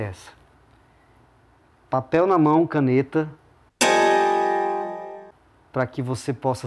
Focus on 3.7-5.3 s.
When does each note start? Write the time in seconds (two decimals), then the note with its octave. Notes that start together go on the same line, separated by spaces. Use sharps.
3.81 F3 G3 A4 D#5 G#5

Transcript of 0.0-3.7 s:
essa. Papel na mão, caneta,